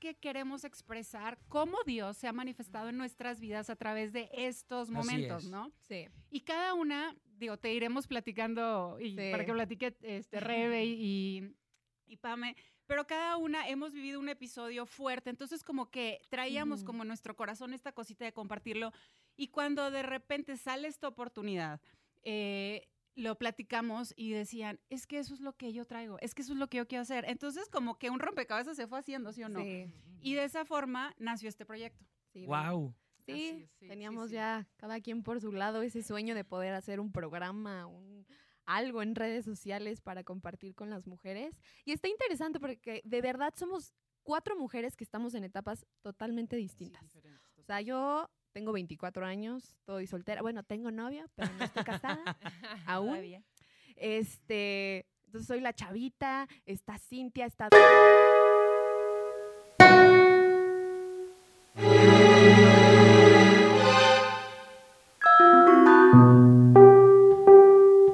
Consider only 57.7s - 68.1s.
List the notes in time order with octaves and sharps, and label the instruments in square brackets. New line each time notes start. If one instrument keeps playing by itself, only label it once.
[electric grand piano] G#4 B4 D#5 D6 A6 A#6
[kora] F#4
[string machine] A2 G3 G#4 B6
C5 G5 A5 D#6 F#6
[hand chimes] F5 E6 G#6
F4
C4
E4 F#4 C#6
A5 B5 D#6 F#6 G6 A6
[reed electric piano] B2
G4
G4